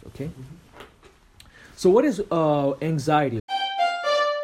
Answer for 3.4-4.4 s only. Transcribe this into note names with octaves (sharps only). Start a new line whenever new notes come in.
G5
F5
D5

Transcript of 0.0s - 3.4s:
Okay. So what is uh, anxiety?